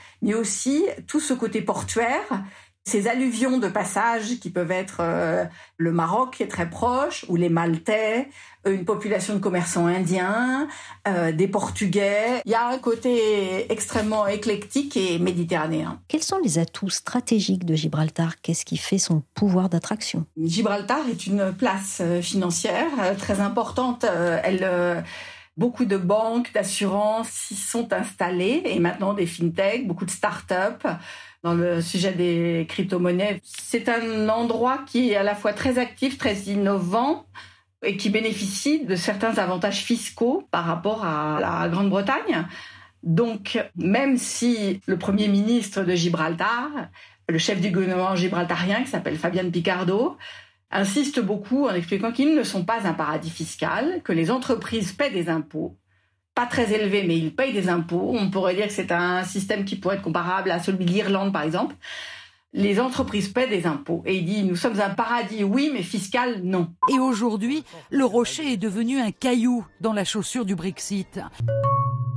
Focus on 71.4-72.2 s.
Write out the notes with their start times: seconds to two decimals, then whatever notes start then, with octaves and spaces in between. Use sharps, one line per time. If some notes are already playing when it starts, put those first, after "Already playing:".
Already playing: A#2
71.48 C#5
71.63 C3 C#6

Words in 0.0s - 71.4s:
mais aussi tout ce côté portuaire ces alluvions de passage qui peuvent être euh, le Maroc qui est très proche, ou les Maltais, euh, une population de commerçants indiens, euh, des Portugais. Il y a un côté extrêmement éclectique et méditerranéen. Quels sont les atouts stratégiques de Gibraltar? Qu'est-ce qui fait son pouvoir d'attraction? Gibraltar est une place financière très importante. Elle Beaucoup de banques, d'assurances y sont installées et maintenant des fintechs, beaucoup de start-up dans le sujet des crypto-monnaies. C'est un endroit qui est à la fois très actif, très innovant et qui bénéficie de certains avantages fiscaux par rapport à la Grande-Bretagne. Donc, même si le premier ministre de Gibraltar, le chef du gouvernement gibraltarien, qui s'appelle Fabian Picardo, insiste beaucoup en expliquant qu'ils ne sont pas un paradis fiscal, que les entreprises paient des impôts, pas très élevé, mais ils payent des impôts. On pourrait dire que c'est un système qui pourrait être comparable à celui de l'Irlande, par exemple. les entreprises paient des impôts. Et il dit, nous sommes un paradis, oui, mais fiscal, non. Et aujourd'hui, le rocher est devenu un caillou dans la chaussure du Brexit.